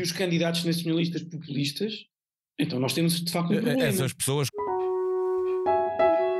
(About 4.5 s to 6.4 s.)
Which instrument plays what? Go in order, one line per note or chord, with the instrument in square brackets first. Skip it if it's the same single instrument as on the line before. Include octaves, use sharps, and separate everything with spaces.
[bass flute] G#4 [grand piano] B5
[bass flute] F#4 [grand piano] F#5 A#5
[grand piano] E5 G#5
[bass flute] F#4 [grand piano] E5 G#5
[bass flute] E4
F#4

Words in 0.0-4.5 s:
os candidatos nacionalistas populistas, então nós temos de facto um problema. Essas pessoas